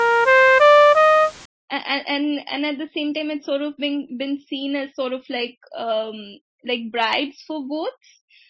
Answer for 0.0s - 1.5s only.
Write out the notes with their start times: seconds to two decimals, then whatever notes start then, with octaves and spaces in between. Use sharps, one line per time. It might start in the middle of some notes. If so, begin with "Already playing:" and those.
Already playing: A#4
0.26 C5
0.60 D5
0.95 D#5